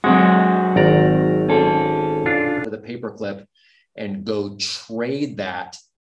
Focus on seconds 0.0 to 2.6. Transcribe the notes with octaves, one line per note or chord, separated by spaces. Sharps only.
F#3 G#3 C4 F#4
G#1 D5 A#5
C#4 A4
D4 F4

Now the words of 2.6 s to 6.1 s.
with a paperclip and go trade that